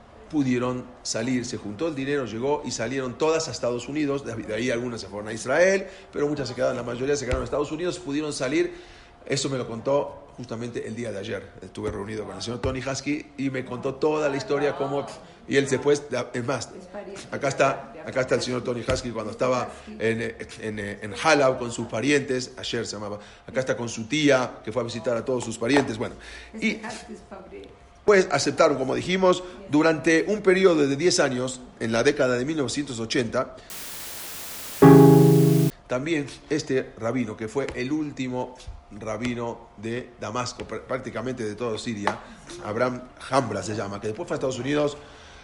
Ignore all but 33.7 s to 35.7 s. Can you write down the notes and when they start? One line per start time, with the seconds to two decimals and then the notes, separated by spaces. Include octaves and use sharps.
34.82 C#3 E3 C#4 G4 G#4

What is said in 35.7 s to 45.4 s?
también este rabino, que fue el último rabino de Damasco, pr- prácticamente de toda Siria, Abraham Hambra se llama, que después fue a Estados Unidos,